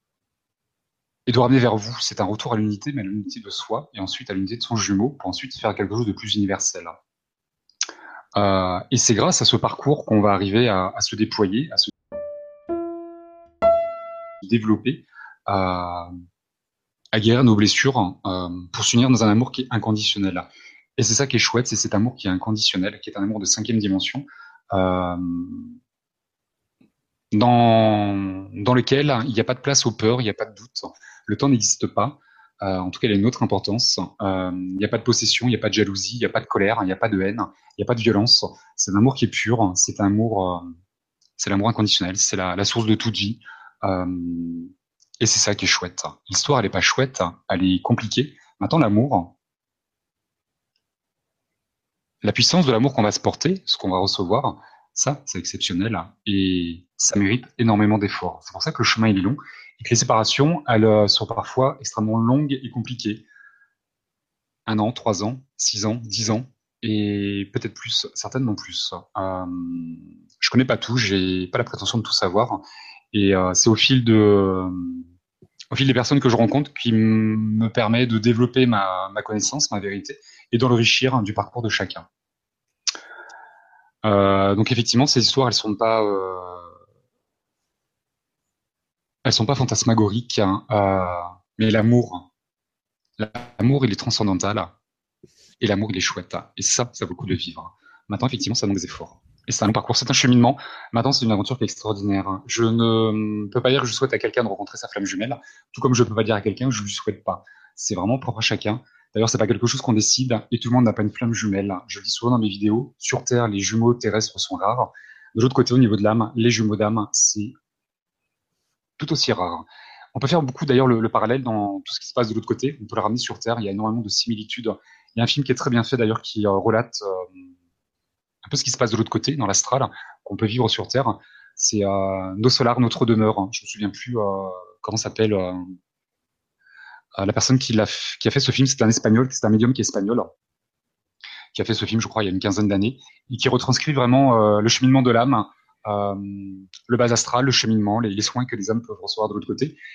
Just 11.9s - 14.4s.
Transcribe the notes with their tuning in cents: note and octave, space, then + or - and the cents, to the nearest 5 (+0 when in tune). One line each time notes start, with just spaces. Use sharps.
D5 -5
E4 +45
E5 +30